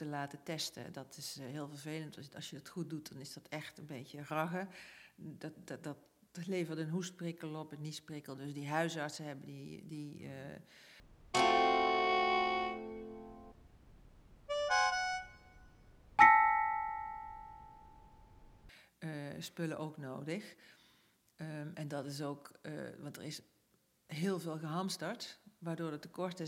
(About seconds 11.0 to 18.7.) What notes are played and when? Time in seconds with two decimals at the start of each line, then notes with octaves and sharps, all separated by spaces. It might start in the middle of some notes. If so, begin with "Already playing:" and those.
11.35 A3 C4 F4 F#4
14.49 D5
14.70 C5 F#5 G#5
14.91 F#5
16.19 G#5 A5 E6 A#6 B6 C#7